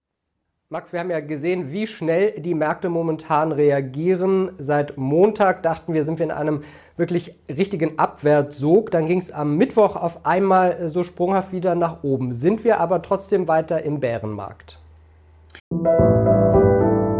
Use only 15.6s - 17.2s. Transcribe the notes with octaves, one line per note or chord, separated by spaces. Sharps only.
E3
B4 E5
A1
G2 B4 E5
A1 G4 B4
G2 E4 A4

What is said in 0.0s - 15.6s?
Max, wir haben ja gesehen, wie schnell die Märkte momentan reagieren. Seit Montag dachten wir, sind wir in einem wirklich richtigen Abwärtssog. Dann ging es am Mittwoch auf einmal so sprunghaft wieder nach oben. Sind wir aber trotzdem weiter im Bärenmarkt?